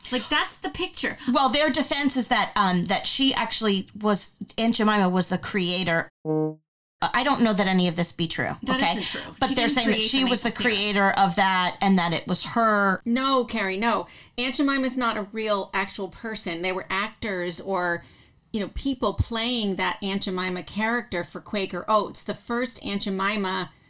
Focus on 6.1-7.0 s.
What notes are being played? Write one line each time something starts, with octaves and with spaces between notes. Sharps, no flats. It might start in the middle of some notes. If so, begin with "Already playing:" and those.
D#3